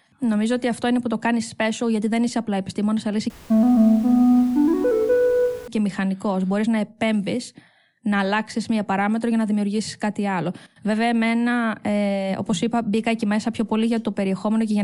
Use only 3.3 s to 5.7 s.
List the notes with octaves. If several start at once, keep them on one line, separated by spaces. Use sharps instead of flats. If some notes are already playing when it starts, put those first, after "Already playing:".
A3
B3
A3
B3
D4
E4
F#4
B4
A4
B4